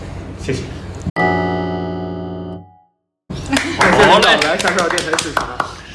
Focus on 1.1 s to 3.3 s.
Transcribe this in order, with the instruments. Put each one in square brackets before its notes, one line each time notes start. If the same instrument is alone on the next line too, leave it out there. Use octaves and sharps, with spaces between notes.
[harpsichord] A#1 F#2 [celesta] F#5 G#5 B6